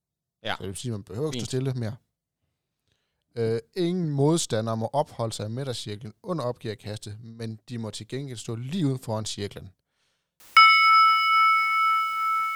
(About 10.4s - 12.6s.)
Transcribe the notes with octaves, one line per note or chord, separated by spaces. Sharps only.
E6 C#7